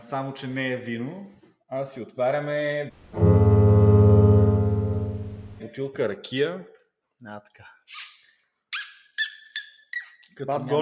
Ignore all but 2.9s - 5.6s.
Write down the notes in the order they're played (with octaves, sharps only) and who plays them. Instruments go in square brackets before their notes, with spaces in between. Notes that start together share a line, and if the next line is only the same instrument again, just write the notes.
[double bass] F2 G#2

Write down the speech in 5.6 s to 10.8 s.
бутилка ракия. А, така. Като Бат